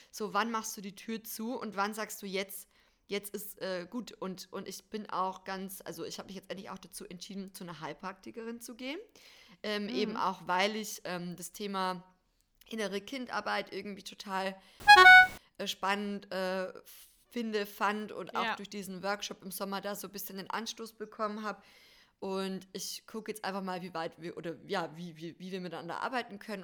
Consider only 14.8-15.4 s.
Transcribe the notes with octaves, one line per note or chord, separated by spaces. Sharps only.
G#5
F#4
F#5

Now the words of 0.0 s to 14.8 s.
So, wann machst du die Tür zu und wann sagst du jetzt, jetzt ist äh, gut. Und, und ich bin auch ganz, also ich habe mich jetzt endlich auch dazu entschieden, zu einer Heilpraktikerin zu gehen. Ähm, mhm. Eben auch, weil ich ähm, das Thema innere Kindarbeit irgendwie total